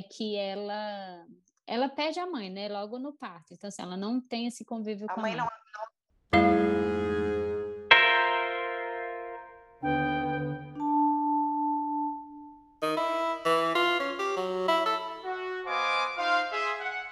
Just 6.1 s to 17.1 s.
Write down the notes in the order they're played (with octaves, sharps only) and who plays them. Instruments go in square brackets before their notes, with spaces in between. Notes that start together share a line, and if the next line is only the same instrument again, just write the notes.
[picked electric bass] F2 A3 [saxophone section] G#2 G#4 [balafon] G3 E4 F5
[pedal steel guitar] F4 A#4 C5 E5
[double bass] D#2 B3 [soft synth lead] D3 [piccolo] G5
[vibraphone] D4 A5
[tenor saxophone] D#3
E4
E3
F4
C#4
G4
F#3
E4
A4
[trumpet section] F#4
B3 C5 D#5 F5 G#5 D6
D#4 F4 C5 F5
G#4 E5 C6
F#5